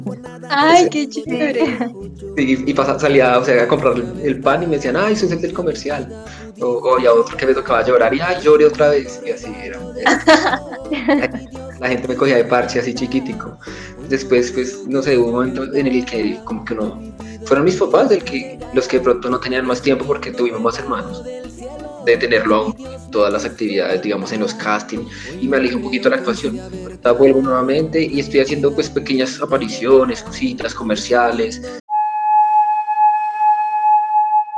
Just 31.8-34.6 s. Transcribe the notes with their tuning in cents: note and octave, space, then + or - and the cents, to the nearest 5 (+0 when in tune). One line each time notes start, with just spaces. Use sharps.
G#5 +35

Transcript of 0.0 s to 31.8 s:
Ay, qué chévere. Y, y salía, o sea, a comprar el pan y me decían, ay, eso es el del comercial. O, o ya otro que me tocaba llorar y ay, lloré otra vez. Y así era. la gente me cogía de parche así chiquitico. Después, pues, no sé, hubo un momento en el que como que no... Fueron mis papás el que, los que de pronto no tenían más tiempo porque tuvimos más hermanos de tenerlo aún todas las actividades, digamos, en los castings, y me alejé un poquito de la actuación. Ahorita vuelvo nuevamente y estoy haciendo pues pequeñas apariciones, cositas, comerciales,